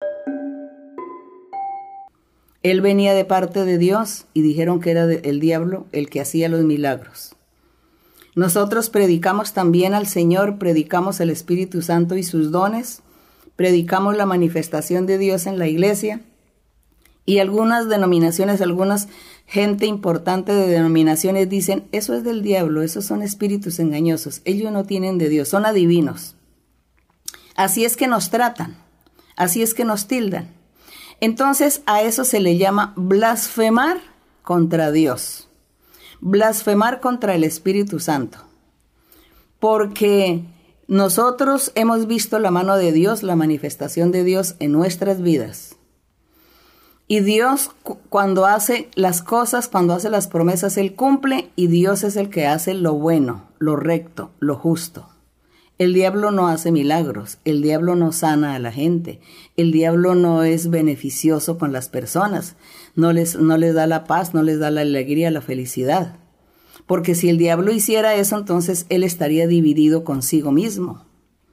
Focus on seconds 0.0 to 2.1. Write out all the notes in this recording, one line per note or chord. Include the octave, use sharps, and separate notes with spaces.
D5
C#4
F#4
G5